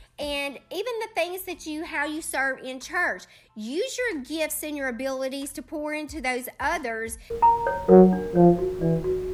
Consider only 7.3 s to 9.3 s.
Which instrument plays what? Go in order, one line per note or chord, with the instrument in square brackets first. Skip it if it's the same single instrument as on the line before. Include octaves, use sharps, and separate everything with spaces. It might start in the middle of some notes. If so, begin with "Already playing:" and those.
Already playing: [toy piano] A#4
A#5
C#5
[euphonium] F#3 [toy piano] A#4
[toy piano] D4
[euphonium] F3 [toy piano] C#5
[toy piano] F#4
[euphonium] E3 [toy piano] D5
[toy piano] F#4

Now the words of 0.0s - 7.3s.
and even the things that you how you serve in church use your gifts and your abilities to pour into those others